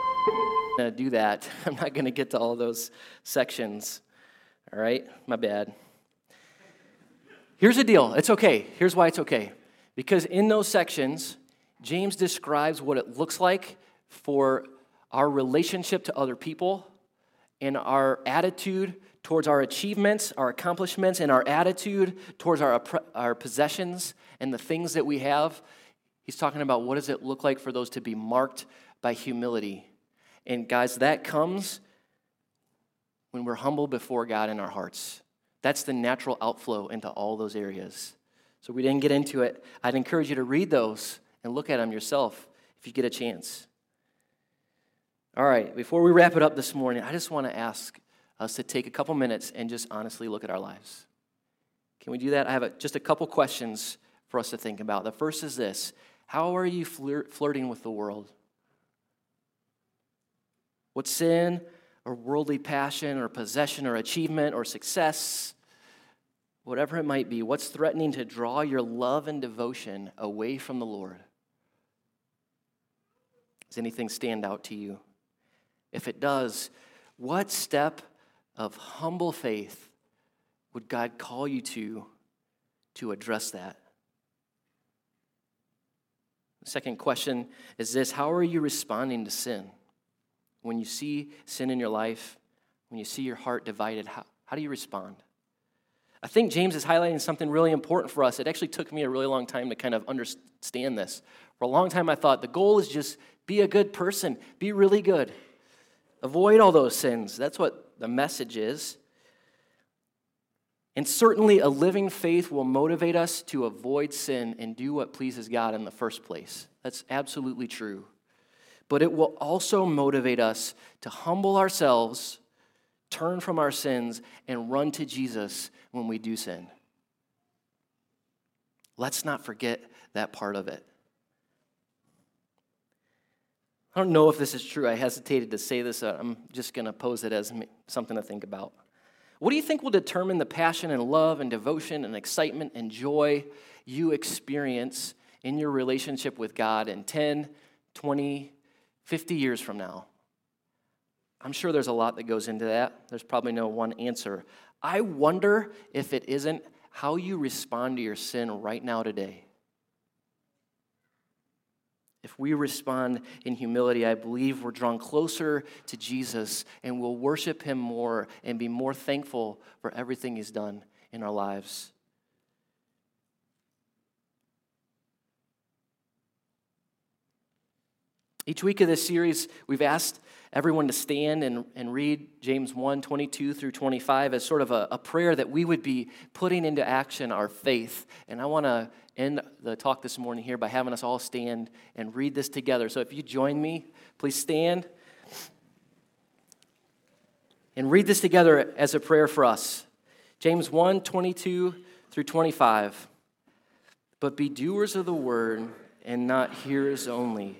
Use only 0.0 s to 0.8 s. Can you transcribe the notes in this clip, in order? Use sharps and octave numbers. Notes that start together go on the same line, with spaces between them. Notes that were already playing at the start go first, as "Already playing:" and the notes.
Already playing: C5 C6
A4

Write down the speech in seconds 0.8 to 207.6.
to do that. I'm not going to get to all those sections. All right? My bad. Here's the deal it's okay. Here's why it's okay. Because in those sections, James describes what it looks like for our relationship to other people and our attitude towards our achievements, our accomplishments, and our attitude towards our, our possessions and the things that we have. He's talking about what does it look like for those to be marked by humility. And guys, that comes when we're humble before God in our hearts. That's the natural outflow into all those areas. So we didn't get into it. I'd encourage you to read those and look at them yourself if you get a chance. All right, before we wrap it up this morning, I just want to ask us to take a couple minutes and just honestly look at our lives. Can we do that? I have a, just a couple questions for us to think about. The first is this How are you flir- flirting with the world? What sin or worldly passion or possession or achievement or success, whatever it might be, what's threatening to draw your love and devotion away from the Lord? Does anything stand out to you? If it does, what step of humble faith would God call you to to address that? The second question is this How are you responding to sin? When you see sin in your life, when you see your heart divided, how, how do you respond? I think James is highlighting something really important for us. It actually took me a really long time to kind of understand this. For a long time, I thought the goal is just be a good person, be really good. Avoid all those sins. That's what the message is. And certainly, a living faith will motivate us to avoid sin and do what pleases God in the first place. That's absolutely true. But it will also motivate us to humble ourselves, turn from our sins, and run to Jesus when we do sin. Let's not forget that part of it. I don't know if this is true. I hesitated to say this. I'm just going to pose it as something to think about. What do you think will determine the passion and love and devotion and excitement and joy you experience in your relationship with God in 10, 20, 50 years from now? I'm sure there's a lot that goes into that. There's probably no one answer. I wonder if it isn't how you respond to your sin right now today. If we respond in humility, I believe we're drawn closer to Jesus and we'll worship him more and be more thankful for everything he's done in our lives. Each week of this series, we've asked everyone to stand and, and read James 1 22 through 25 as sort of a, a prayer that we would be putting into action our faith. And I want to end the talk this morning here by having us all stand and read this together. So if you join me, please stand and read this together as a prayer for us. James 1 22 through 25. But be doers of the word and not hearers only,